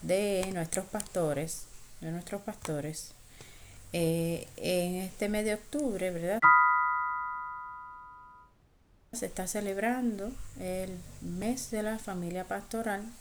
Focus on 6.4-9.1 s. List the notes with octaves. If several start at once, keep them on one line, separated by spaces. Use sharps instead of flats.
B5 D#6 F6 B6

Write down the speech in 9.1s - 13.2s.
Se está celebrando el mes de la familia pastoral